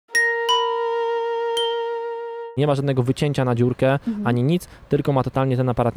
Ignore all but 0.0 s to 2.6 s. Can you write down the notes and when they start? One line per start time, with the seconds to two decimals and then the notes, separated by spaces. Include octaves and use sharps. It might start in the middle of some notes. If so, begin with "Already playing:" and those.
0.15 A#4 A#6
0.49 B5
1.57 G7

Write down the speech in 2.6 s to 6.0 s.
nie ma żadnego wycięcia na dziurkę, Mhm. ani nic, tylko ma totalnie ten aparat